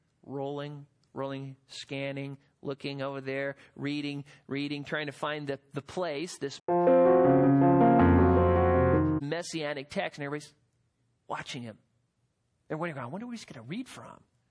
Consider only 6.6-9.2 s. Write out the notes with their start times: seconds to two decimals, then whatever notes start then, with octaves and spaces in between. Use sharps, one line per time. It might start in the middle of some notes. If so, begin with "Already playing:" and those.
6.68 F3
6.87 C4
7.05 F#4
7.24 C#3
7.43 C#3
7.61 F3
7.80 A#3
7.99 F2
8.18 F#3
8.37 C4
8.56 F#4
8.74 C3
8.93 D#3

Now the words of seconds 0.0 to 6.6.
rolling, rolling, scanning, looking over there, reading, reading, trying to find the, the place, this